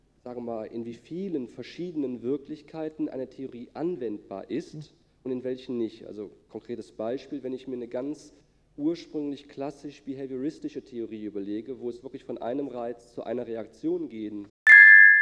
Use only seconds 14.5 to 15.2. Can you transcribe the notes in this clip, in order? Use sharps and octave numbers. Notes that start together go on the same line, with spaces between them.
G#6 A6 C7